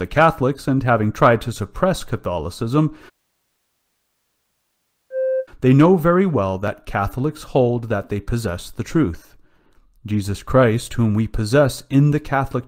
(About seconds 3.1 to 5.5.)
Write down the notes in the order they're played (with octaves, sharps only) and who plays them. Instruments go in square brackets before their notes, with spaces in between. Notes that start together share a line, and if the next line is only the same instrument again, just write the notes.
[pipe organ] C5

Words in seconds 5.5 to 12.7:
they know very well that Catholics hold that they possess the truth. Jesus Christ, whom we possess in the Catholic